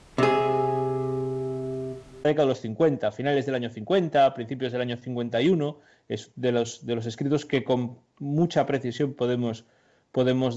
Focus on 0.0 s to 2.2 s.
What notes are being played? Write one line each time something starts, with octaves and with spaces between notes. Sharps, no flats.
C3 G#4